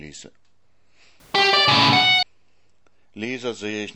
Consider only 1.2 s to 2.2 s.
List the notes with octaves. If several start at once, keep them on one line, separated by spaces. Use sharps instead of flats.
G4
D5
A2 C#3
F#5